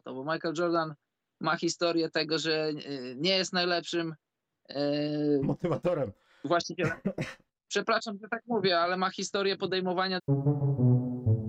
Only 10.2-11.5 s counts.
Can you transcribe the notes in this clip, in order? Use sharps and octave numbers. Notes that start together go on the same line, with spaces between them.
C#3
D3
C#3
B2
A2